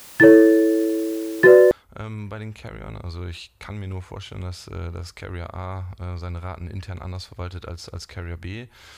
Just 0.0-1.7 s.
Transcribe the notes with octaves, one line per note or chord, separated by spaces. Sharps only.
E4 A4 C#5 A6
F#4 B4 D5 A6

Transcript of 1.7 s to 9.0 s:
ähm, bei den Carriern. Also ich kann mir nur vorstellen, dass äh, das Carrier A äh, seine Raten intern anders verwaltet als, als Carrier B.